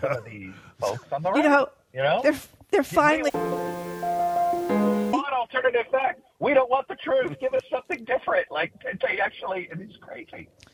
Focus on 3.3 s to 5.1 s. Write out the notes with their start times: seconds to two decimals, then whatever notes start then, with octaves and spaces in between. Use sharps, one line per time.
3.34 F3 A4
3.52 C5
3.68 F4
3.85 A4
4.03 F5
4.19 F5
4.36 F5
4.53 F4
4.69 G#3 B4
4.87 B4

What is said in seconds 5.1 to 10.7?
We want alternative facts. We don't want the truth. Give us something different. Like they actually, it's crazy